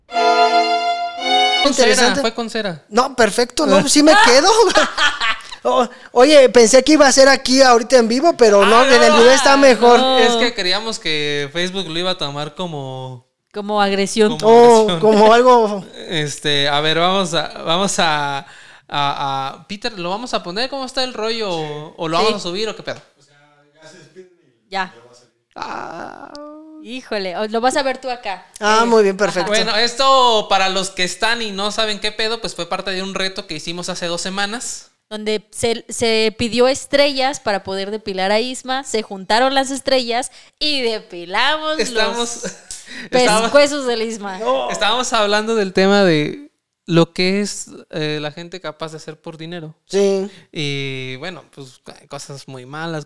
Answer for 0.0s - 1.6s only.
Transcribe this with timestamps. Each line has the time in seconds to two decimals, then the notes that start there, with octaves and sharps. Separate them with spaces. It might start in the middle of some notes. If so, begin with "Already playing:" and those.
0.12 B3 E4 A4 F5
1.21 C4 F4 G#4 F#5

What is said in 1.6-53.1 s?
con cera, interesante. fue con cera. No, perfecto, no, sí me quedo. O- Oye, pensé que iba a ser aquí ahorita en vivo, pero no, Ah, en el video está mejor. no. Es que creíamos que Facebook lo iba a tomar como Como agresión. Como- Oh, agresión. como algo. este, a ver, vamos a vamos a, a- a- Peter, ¿lo vamos a poner cómo está el rollo o, o lo Sí. vamos a subir o qué pedo? Ya. Híjole, o- lo vas a ver tú acá. Ah, muy bien, perfecto. Bueno, esto para los que están y no saben qué pedo, pues fue parte de un reto que hicimos hace dos semanas. Donde se, se pidió estrellas para poder depilar a Isma, se juntaron las estrellas y depilamos Estamos, los pescuezos del Isma. estábamos hablando del tema de lo que es eh, la gente capaz de hacer por dinero. Sí. Y bueno, pues cosas muy malas,